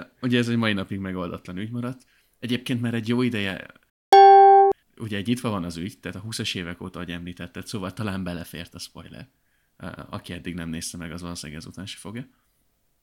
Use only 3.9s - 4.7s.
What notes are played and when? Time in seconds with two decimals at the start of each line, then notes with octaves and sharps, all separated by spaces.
4.12 G4 G5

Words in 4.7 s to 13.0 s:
ugye nyitva van az ügy, tehát a 20-as évek óta, ahogy említetted, szóval talán belefért a spoiler. Aki eddig nem nézte meg, az valószínűleg ezután se fogja.